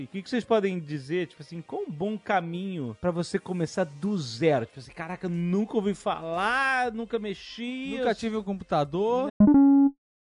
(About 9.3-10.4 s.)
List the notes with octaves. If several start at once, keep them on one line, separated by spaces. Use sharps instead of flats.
G#3
D4
C#4